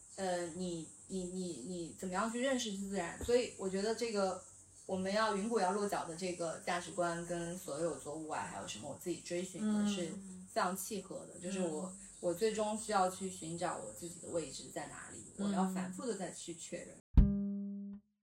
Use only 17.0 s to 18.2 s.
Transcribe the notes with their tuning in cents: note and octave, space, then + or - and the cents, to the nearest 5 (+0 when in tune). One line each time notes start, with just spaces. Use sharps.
G3 +40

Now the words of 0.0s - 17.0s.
呃你你你你怎么样去认识自然？所以我觉得这个。我们要云谷要落脚的这个价值观，跟所有做户外还有什么我自己追寻的是非常契合的。就是我我最终需要去寻找我自己的位置在哪里，我要反复的再去确认。